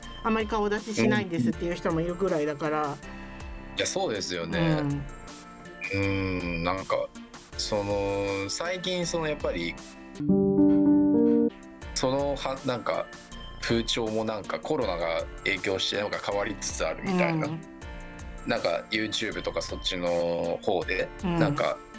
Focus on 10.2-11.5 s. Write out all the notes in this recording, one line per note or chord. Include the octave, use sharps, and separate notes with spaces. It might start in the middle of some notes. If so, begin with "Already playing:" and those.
Already playing: D3
G3
D4
D4
A#3